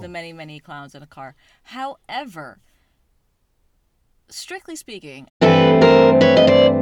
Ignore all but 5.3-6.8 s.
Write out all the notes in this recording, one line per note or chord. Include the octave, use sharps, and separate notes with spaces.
G2 E3 A3 C4 A4 B4
A#4 C5
B4 C#5
D#5
C5 D5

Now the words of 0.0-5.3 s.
the many many clowns in a car. However, strictly speaking,